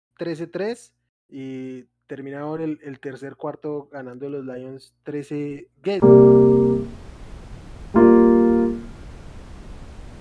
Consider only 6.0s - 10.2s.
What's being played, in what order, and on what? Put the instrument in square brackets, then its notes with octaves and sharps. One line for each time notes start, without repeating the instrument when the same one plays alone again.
[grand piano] C3 G3 A#3
G3 A#3 F4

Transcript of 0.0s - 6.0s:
13-3 y terminaron el, el, tercer cuarto ganando los Lions 13, ¿qué?